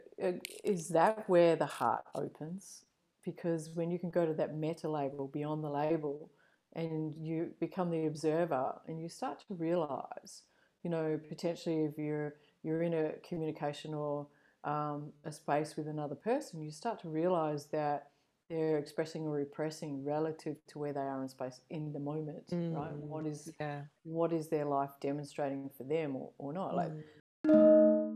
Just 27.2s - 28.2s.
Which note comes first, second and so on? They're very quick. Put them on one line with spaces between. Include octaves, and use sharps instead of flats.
D#4 D#5 A3